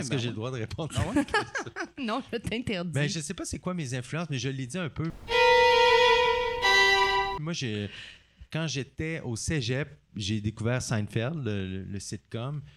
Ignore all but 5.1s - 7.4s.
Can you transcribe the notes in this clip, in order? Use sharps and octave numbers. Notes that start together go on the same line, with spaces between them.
A#4 B4
G4 B5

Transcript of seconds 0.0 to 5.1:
Est-ce que ben j'ai le droit de répondre? Ah Non, je t'interdis. Ben, je sais pas c'est quoi mes influences, mais je l'ai dit un peu.